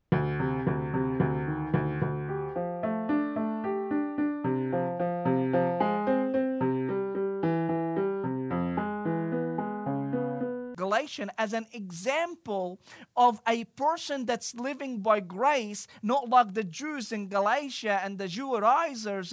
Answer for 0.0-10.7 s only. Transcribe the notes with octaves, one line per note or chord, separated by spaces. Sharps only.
D2
C3
D2
C3
D2
D#3
D2
D2
G4
F3
A3
D4
A3
G4
D4
D4
C3
F3
F3
C3
F3
G#3
C4
C4
C3
G3
G3
E3
E3
G3
C3
F2
G#3
E3
B3
G#3
C#3
B3
B3